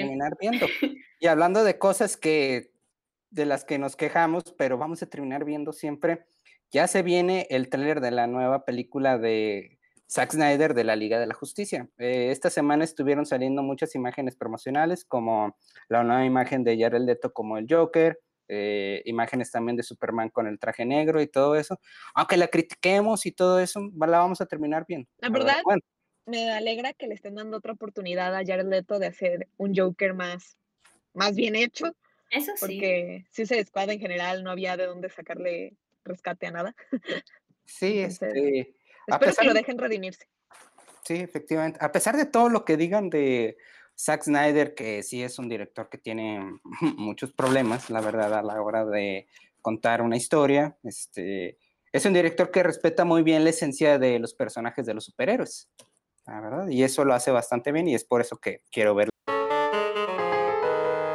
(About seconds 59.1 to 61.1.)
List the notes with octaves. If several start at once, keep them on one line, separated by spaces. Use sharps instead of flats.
C#4 A4
D4
G#3
G#3
F#3
F3 G#4
G#4
A4
D#3 B4
B4